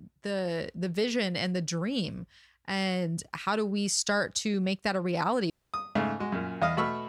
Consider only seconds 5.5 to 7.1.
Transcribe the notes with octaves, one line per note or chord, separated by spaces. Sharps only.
D#6
G#2 C#3 A3
G#3 F#4
F#2 A#2
E2 D#5 F5 D#6
B2 A3 B5 C#6 E6 F6